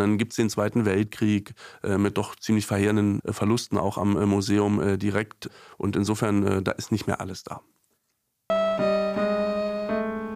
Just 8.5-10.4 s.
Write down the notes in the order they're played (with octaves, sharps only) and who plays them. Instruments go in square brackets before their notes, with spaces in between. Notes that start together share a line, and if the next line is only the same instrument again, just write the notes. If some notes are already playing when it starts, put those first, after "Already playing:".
Already playing: [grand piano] G3 [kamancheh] E5
[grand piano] G3 [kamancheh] D#5
[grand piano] G#3 [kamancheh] D#5
[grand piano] A3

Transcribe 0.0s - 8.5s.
Dann gibt's den Zweiten Weltkrieg äh, mit doch ziemlich verheerenden äh, Verlusten auch am äh, Museum äh, direkt. Und insofern, äh, da ist nicht mehr alles da.